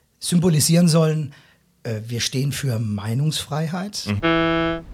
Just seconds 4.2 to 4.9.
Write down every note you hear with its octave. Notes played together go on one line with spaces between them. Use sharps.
E3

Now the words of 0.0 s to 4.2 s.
symbolisieren sollen, äh, wir stehen für Meinungsfreiheit, mhm.